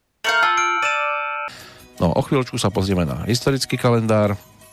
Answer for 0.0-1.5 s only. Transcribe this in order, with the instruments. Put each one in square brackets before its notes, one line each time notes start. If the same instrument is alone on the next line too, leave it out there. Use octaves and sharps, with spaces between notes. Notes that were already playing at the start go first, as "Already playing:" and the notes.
[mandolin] A3 A#4 F5 [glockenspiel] G6 C#7 F#7
[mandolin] F4 [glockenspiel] A5 E6
[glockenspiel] F6 D7
[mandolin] D5 [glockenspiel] D#7 E7